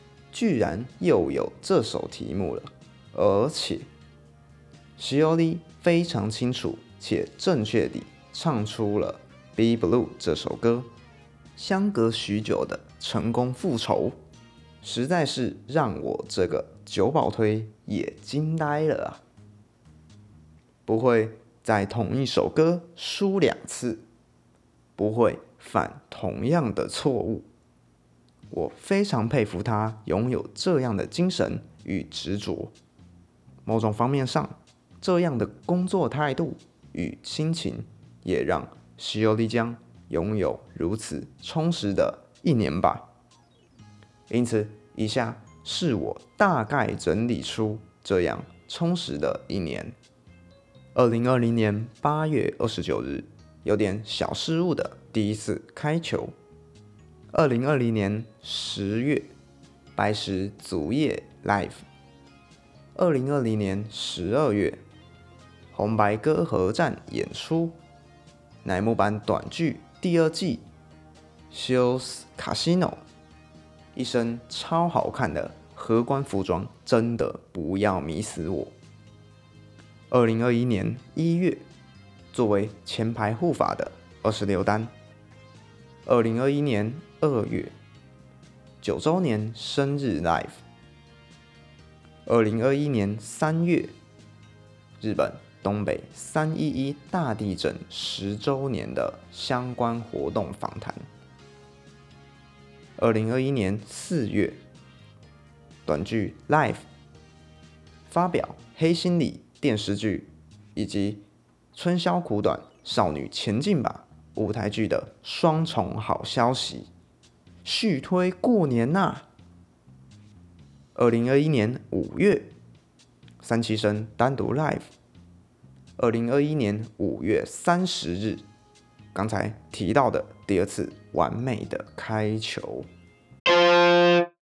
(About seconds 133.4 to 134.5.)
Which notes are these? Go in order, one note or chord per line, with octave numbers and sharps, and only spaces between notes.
F4 C5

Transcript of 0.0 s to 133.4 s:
居然又有这首题目了，而且石欧利非常清楚且正确地唱出了《Be Blue》这首歌，相隔许久的成功复仇。实在是让我这个九保推也惊呆了啊！不会在同一首歌输两次，不会犯同样的错误。我非常佩服他拥有这样的精神与执着。某种方面上，这样的工作态度与心情，也让石油丽江拥有如此充实的一年吧。因此，以下是我大概整理出这样充实的一年。二零二零年八月二十九日，有点小失误的第一次开球。二零二零年十月，白石足业 Live。二零二零年十二月，红白歌合战演出，乃木坂短剧第二季，Shows Casino，一身超好看的荷官服装，真的不要迷死我。二零二一年一月，作为前排护法的二十六单。二零二一年二月，九周年生日 live。二零二一年三月，日本东北三一一大地震十周年的相关活动访谈。二零二一年四月，短剧 live 发表黑心理。电视剧以及春宵苦短，少女前进吧舞台剧的双重好消息，续推过年呐！二零二一年五月，三七生单独 live。二零二一年五月三十日，刚才提到的第二次完美的开球。